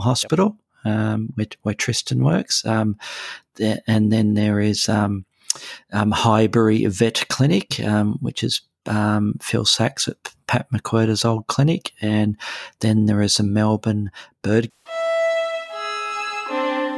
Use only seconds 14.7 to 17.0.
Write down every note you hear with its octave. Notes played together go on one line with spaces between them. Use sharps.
E5
G#4 E6
C4 D4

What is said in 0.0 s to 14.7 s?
Hospital, um, where, where Tristan works, um, there, and then there is um, um, Highbury Vet Clinic, um, which is um, Phil Sachs at Pat McWhirter's old clinic, and then there is a Melbourne Bird